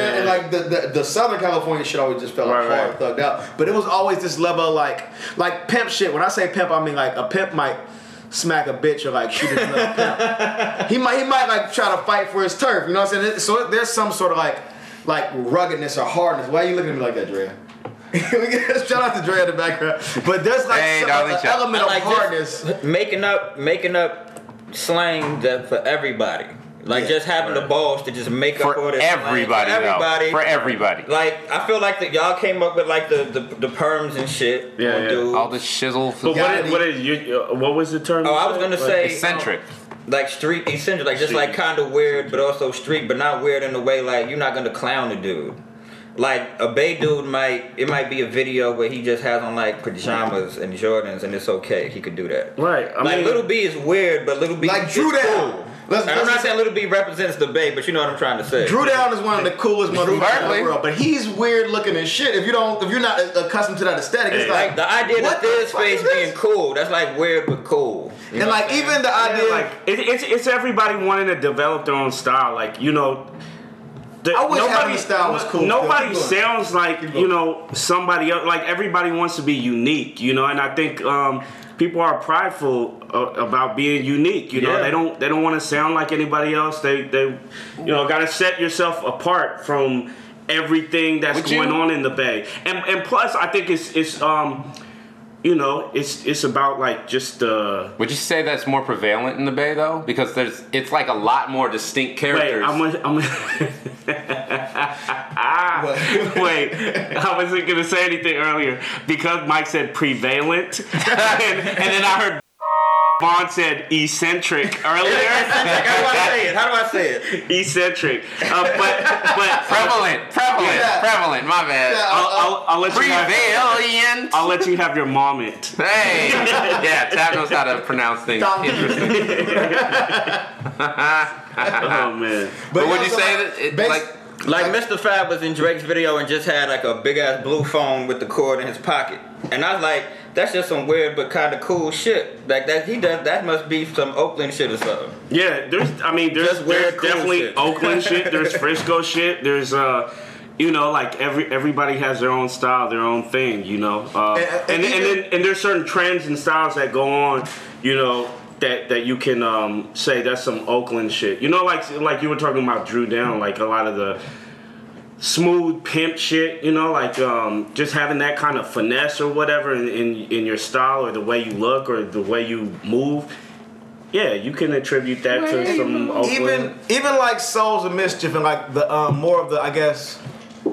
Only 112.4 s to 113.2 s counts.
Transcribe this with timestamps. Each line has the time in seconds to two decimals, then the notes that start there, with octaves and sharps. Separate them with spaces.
112.62 D5 D#5 A#5 C6 C#6 D#6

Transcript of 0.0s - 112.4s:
yeah, And like the, the the Southern California shit always just felt like Right, hard right. thugged out. But it was always this level of like like pimp shit. When I say pimp, I mean like a pimp might smack a bitch or like shoot another pimp. He might he might like try to fight for his turf. You know what I'm saying? So there's some sort of like like ruggedness or hardness. Why are you looking at me like that, Dre? Shout out to Dre in the background. But there's like Hey, some, darling, an shout- element I of like hardness. making up making up slang that for everybody. Like Yeah, just having the balls to just make up all for this everybody, for everybody. though. For everybody. Like I feel like that y'all came up with like the the, the perms and shit. Yeah, on yeah. dudes. All the shizzle. But what Gotta is, what is you? Uh, what was the term? Oh, you I was gonna Like- say eccentric. like street eccentric, like just Street. like kind of weird, but also street, but not weird in the way like you're not gonna clown a dude. Like a Bay dude might, it might be a video where he just has on like pajamas and Jordans, and it's okay. He could do that. Right. I like mean, Lil B is weird, but Lil B Like is Dru cool. Down. Let's- I'm let's not saying Lil B represents the Bay, but you know what I'm trying to say. Dru Down is one of the coolest motherfuckers in the world, but he's weird looking as shit. If you don't, if you're not accustomed to that aesthetic, it's like, like the idea what the this fuck face this? being cool, that's like weird but cool. You and like even the Yeah, idea, like it, it's it's everybody wanting to develop their own style. Like you know, the, I wish having style was cool. Nobody sounds like you know somebody else. Like everybody wants to be unique. You know, and I think um, people are prideful uh, about being unique. You know, Yeah. they don't they don't want to sound like anybody else. They they you know got to set yourself apart from everything that's Would you- going on in the bay. And and plus, I think it's it's um. You know, it's it's about like just uh Would you say that's more prevalent in the Bay though? Because there's it's like a lot more distinct Wait, characters. I'm gonna, I'm What? Wait, I wasn't gonna say anything earlier because Mike said prevalent, and, and then I heard